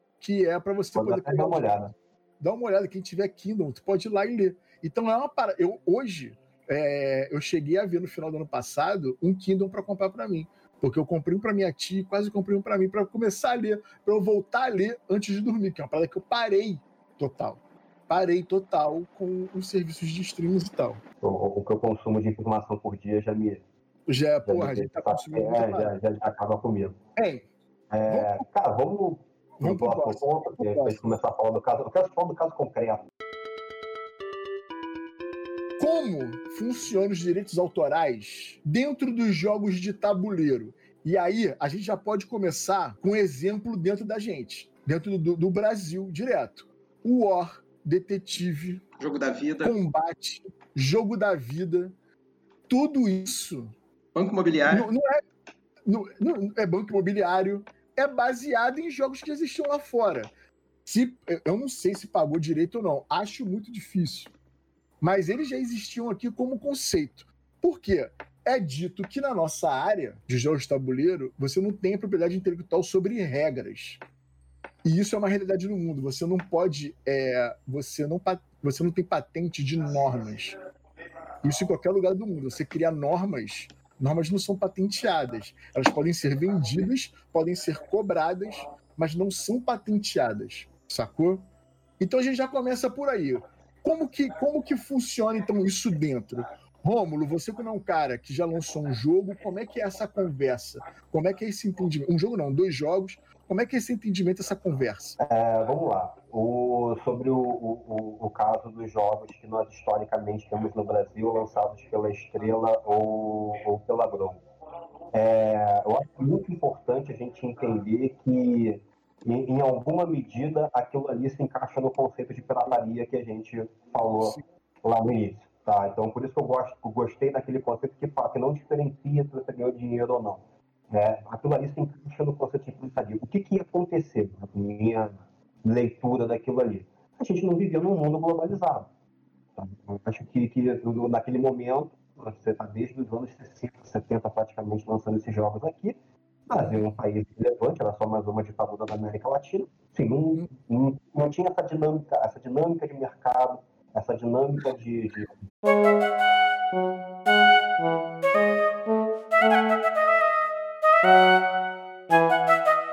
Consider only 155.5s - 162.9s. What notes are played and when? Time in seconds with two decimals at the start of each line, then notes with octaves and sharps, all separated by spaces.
155.65 G#3 C#5
155.84 E5
156.01 F#5
156.19 F#5
156.73 F#3
157.26 G#3 F#5
157.80 E3
158.23 C#5
158.35 G#3 D#5
158.88 A3
159.31 E5
159.42 A3 F#5
159.50 G#5
159.55 F#5
159.69 E5
159.83 E5
159.95 D#5
160.08 E5
160.21 D#5
160.82 D#5
160.93 E5
161.04 F#3 F#5
162.11 E3 G#5
162.30 F#5
162.47 E5
162.66 D#5